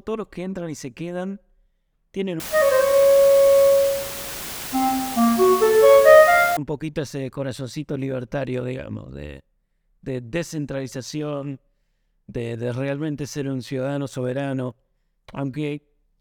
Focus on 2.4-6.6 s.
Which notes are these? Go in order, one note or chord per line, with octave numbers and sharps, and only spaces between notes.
D#5
C#5
C5
C#5
C4
A#3
F#4
A4
C#5
D#5
F5